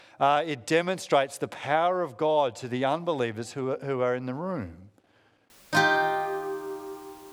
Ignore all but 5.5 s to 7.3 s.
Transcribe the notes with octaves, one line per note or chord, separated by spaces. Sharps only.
D#4 F4 G4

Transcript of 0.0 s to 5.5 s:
uh, it demonstrates the power of God to the unbelievers who are, who are in the room.